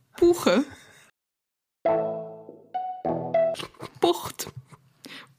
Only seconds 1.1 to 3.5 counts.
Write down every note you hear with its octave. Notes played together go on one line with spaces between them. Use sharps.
A2 E3 E5
F#5
E2 B2
E5